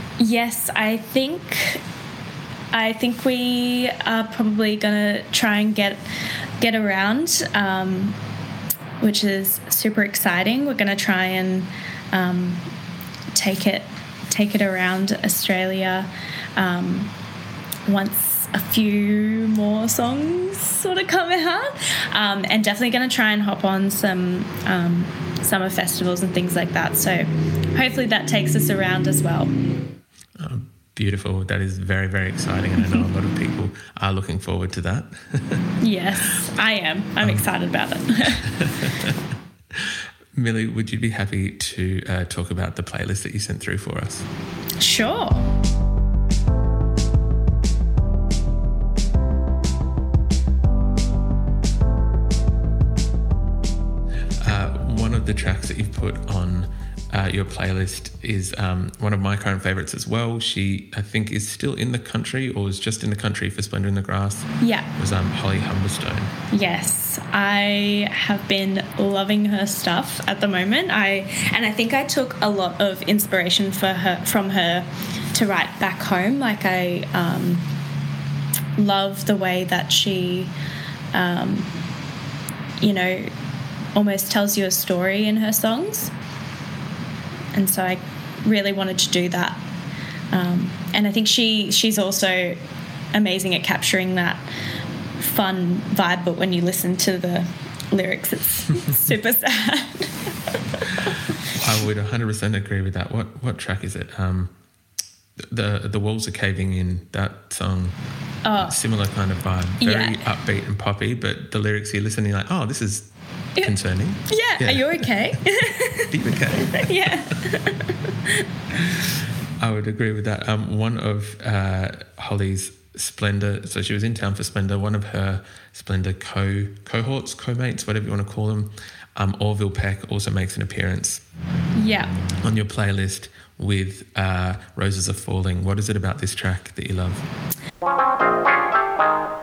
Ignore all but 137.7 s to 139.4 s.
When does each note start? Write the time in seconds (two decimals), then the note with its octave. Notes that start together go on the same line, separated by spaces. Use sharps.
137.82 F3 C#4
137.98 C4 C#4 G5
138.20 A#1 C4 F4 C5 D#5
138.45 C#4 D4 F4 G4 G#4 C#5
138.72 G4 A4 E5
138.99 D#3 G#3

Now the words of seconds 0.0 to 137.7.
Yes, I think I think we are probably gonna try and get get around, um, which is super exciting. We're gonna try and um, take it take it around Australia um, once a few more songs sort of come out, um, and definitely going to try and hop on some um, summer festivals and things like that. So hopefully that takes us around as well. Beautiful. That is very very exciting, and I know a lot of people are looking forward to that. Yes, I am. I'm excited about it. Millie, would you be happy to uh, talk about the playlist that you sent through for us? sure. Of the tracks that you've put on uh, your playlist is um, one of my current favorites as well. She, I think, is still in the country or was just in the country for Splendour in the Grass. Yeah. It Was um, Holly Humberstone. Yes, I have been loving her stuff at the moment. I and I think I took a lot of inspiration for her from her to write back home. Like I um, love the way that she, um, you know, almost tells you a story in her songs, and so I really wanted to do that. Um, and I think she she's also amazing at capturing that fun vibe, but when you listen to the lyrics, it's super sad. I would 100% agree with that. What what track is it? Um, the the walls are caving in. That song. Similar kind of vibe. Very Oh. Yeah. upbeat and poppy, but the lyrics you're you're like, oh, this is. Concerning. Yeah, Yeah. are you okay? Deep okay. yeah. I would agree with that. Um, one of uh, Holly's Splendour, so she was in town for Splendour. One of her Splendour co cohorts, co-mates, whatever you want to call them, um, Orville Peck also makes an appearance Yeah. on your playlist with uh, Roses Are Falling. What is it about this track that you love?